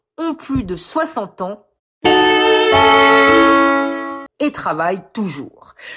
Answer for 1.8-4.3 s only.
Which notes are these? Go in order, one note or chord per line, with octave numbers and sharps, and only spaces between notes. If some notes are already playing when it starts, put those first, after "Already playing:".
D#4 F#4 A4 F7
C#4 E5 G#5 A5
E4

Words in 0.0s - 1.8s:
ont plus de 60 ans